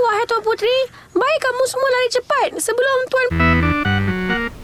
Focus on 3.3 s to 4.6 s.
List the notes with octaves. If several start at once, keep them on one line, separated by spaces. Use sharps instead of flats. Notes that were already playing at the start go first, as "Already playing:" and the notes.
Already playing: E2
B3 E5
D4
G2 F#5
F#3
A#3 F#5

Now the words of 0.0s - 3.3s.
wahai Tuan Putri. Baik kamu semua lari cepat sebelum Tuan